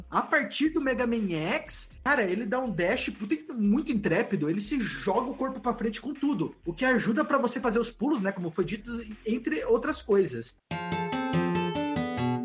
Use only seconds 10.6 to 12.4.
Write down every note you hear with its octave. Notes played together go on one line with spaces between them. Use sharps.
F3
A4
C4
F3
A4
D4
B3
B2